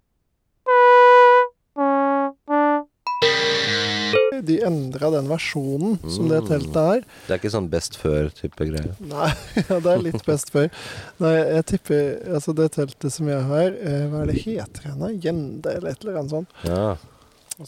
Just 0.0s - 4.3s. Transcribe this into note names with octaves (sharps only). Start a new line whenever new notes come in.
B4
C#4
D4
B5
C#3 G3 A#4
G#2
A4 C5